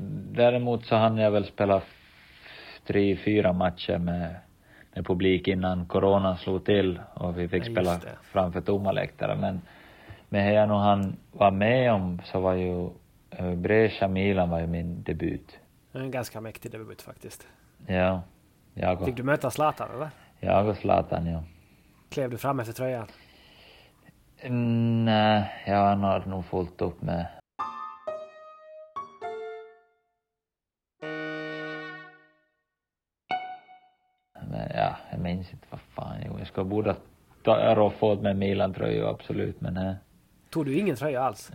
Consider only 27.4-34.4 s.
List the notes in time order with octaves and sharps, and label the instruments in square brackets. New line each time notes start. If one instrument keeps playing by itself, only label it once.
[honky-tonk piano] A5 C6 D6 D#6
D#5
C#6
A4 F5
[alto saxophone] D#3 [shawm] F#4
[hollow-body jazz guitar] F#5